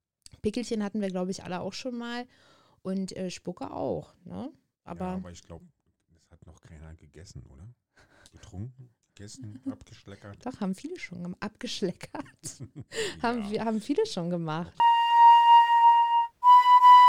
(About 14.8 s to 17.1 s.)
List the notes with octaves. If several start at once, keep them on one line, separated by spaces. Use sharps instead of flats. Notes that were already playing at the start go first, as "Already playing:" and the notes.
Already playing: A#5
B5
B5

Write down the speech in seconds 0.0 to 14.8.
Pickelchen hatten wir, glaube ich, alle auch schon mal. Und äh, Spucke auch, ne? Aber, ja, aber ich glaube, das hat noch keiner gegessen, oder? Getrunken, gegessen, abgeschleckert. doch, haben viele schon. Abgeschleckert. haben, Ja. wir, haben viele schon gemacht.